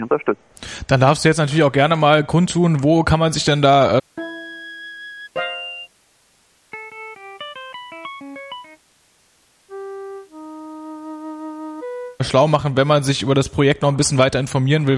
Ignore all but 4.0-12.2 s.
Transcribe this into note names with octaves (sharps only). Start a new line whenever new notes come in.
E4 G#6
C5 D#5 F5 F7
A4
A4
G4
D5
C5
B5
E4
C#6
C#4
C#5
B5
D#4
G4
D#4
B4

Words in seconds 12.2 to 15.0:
äh, schlau machen, wenn man sich über das Projekt noch ein bisschen weiter informieren will,